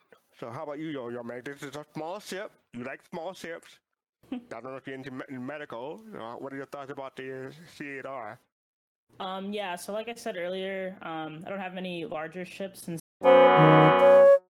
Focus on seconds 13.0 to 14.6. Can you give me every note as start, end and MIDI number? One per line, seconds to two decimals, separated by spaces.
13.24 14.22 42
13.24 14.22 59
13.24 14.22 61
13.24 13.47 72
13.56 13.88 51
14.00 14.34 73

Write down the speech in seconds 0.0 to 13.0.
So how about you, Yo Yo Man? This is a small ship. You like small ships. I don't know if you're into me- medical. Uh, what are your thoughts about the C8R? Um, yeah, so like I said earlier, um, I don't have any larger ships, and